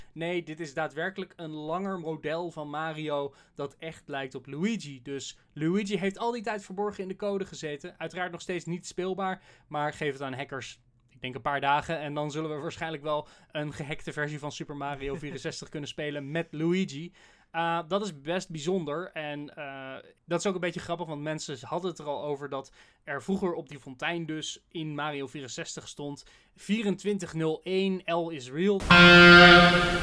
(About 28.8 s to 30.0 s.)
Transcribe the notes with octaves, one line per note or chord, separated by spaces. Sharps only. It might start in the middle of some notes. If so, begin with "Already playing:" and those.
F3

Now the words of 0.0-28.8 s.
Nee, dit is daadwerkelijk een langer model van Mario dat echt lijkt op Luigi. Dus Luigi heeft al die tijd verborgen in de code gezeten. Uiteraard nog steeds niet speelbaar, maar geef het aan hackers ik denk een paar dagen. En dan zullen we waarschijnlijk wel een gehackte versie van Super Mario 64 kunnen spelen met Luigi. Uh, dat is best bijzonder. En uh, dat is ook een beetje grappig, want mensen hadden het er al over dat er vroeger op die fontein dus in Mario 64 stond 2401 L is real.